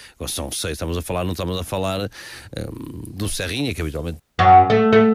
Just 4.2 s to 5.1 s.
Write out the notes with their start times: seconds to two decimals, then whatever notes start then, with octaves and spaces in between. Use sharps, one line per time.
4.39 F#2
4.70 A3
4.93 A3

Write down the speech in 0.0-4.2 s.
Agora são seis, estamos a falar, não estamos a falar um, do Serrinha, que habitualmente